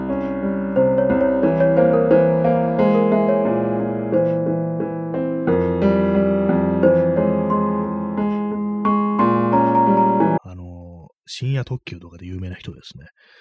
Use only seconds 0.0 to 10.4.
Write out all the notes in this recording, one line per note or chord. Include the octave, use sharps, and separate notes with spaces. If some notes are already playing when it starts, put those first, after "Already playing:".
Already playing: C2
C#4
G3
C3 C5
C#5
C2
C#5
E3 C#5
C#5
A#3 C5
A#4
E3 C5
A#3 C5
G#3 C5
A#4
G#3 E5
C#5
A#2
A#2
E3 C5
E3
E3
C4
F2 A#4
G3
G3
F2
E3 C5
G#3 C#5
G#3 C6
G#3
G#3
G#3
G#3 C#6
A#2 C6
C#4 A#5
A#5
G3
A#5
E3 G#5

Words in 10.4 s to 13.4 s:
あの、深夜特急とかで有名な人ですね。